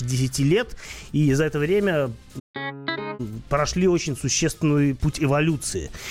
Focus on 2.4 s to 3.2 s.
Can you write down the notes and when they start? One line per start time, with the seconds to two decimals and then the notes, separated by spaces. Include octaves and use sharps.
2.56 C#3 C#4
2.88 E4
2.97 G#3 D#4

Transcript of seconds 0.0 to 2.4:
10 лет, и за это время